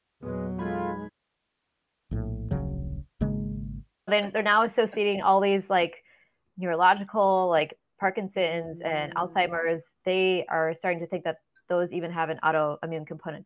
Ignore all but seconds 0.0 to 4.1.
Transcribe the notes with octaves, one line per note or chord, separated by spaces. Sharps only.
E2 A#2 F#3 G#3 B3 B4
G#3 D#4 F4 A4 B5 G#6
A#1 A2
D1 A#1 C#3 F#3
G#1 C#3 G#3 A#3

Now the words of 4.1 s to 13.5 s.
they, they're now associating all these like neurological like parkinson's and alzheimer's they are starting to think that those even have an autoimmune component